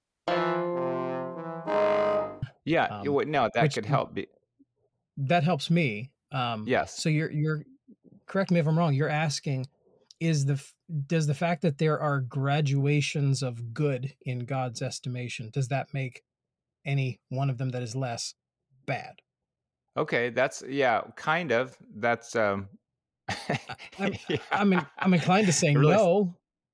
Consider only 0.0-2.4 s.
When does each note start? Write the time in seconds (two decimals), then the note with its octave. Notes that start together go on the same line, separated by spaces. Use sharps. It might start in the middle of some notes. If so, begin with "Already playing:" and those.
0.28 E3 F3 F4
0.74 C3
1.35 E3
1.66 G1 G#3 D#4 G#4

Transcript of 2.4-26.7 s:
Yeah, um, no, that could help. Be- that helps me. Um, yes. So you're you're correct me if I'm wrong. You're asking, is the does the fact that there are graduations of good in God's estimation does that make any one of them that is less bad? Okay, that's yeah, kind of. That's um. I'm, yeah. I'm, in, I'm inclined to say really, no.